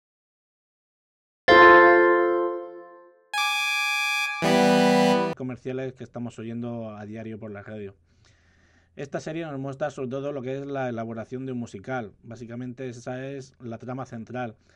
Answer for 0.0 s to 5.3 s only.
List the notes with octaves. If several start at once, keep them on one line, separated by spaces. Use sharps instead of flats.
F4 A4 C5 F5 A6
G#5 D6
E3 G3 B3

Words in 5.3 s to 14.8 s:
comerciales que estamos oyendo a diario por la radio. Esta serie nos muestra sobre todo lo que es la elaboración de un musical. Básicamente esa es la trama central.